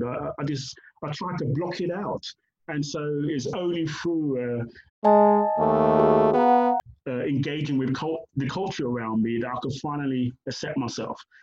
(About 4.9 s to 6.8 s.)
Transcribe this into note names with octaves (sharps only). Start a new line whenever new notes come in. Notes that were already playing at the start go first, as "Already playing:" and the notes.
G#3 D#5 G#5 A5
D#2 A3
F#4 G#4
B3 F5 F#5 A#5